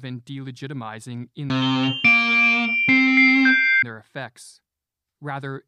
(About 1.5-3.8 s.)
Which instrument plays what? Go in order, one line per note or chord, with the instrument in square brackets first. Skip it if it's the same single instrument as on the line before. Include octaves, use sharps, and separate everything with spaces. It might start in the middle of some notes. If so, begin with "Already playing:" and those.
Already playing: [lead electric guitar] C3
[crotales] G7
F7
[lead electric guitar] A#3 [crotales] D7
[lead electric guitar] C4 [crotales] C7
[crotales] C7
G6